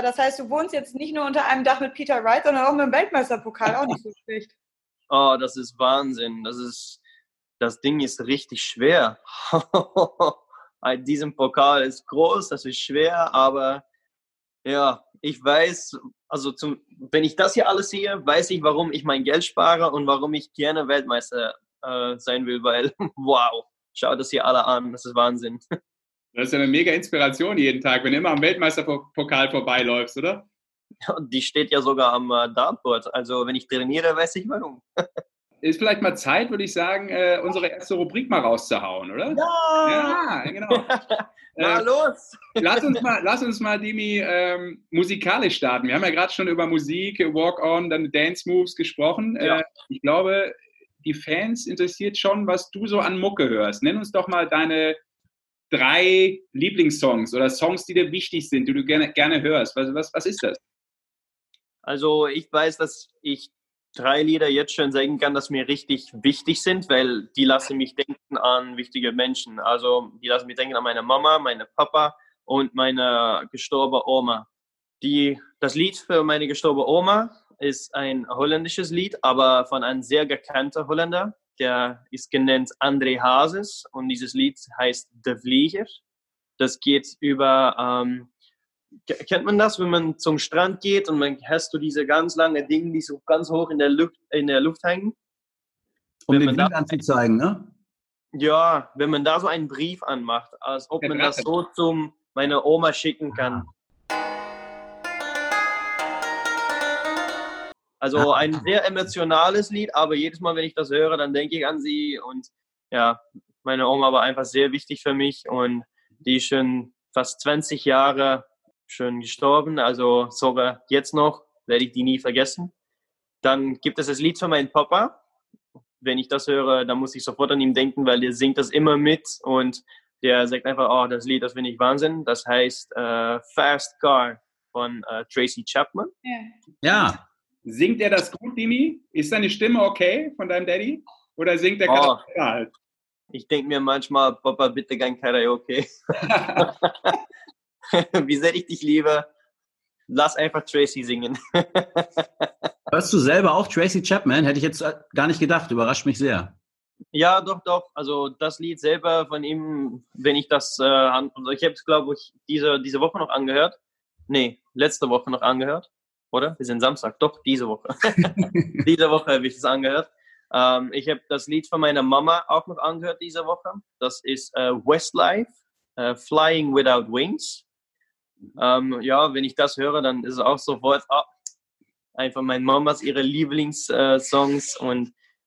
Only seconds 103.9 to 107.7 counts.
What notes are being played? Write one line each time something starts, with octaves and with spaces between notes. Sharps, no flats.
D#3 G#3 B3 F#4
F4
D4
D4
G#4
D#3 F#3 A#3
A#4
A#4
A#4
D4
D4
D#4
F4
F#4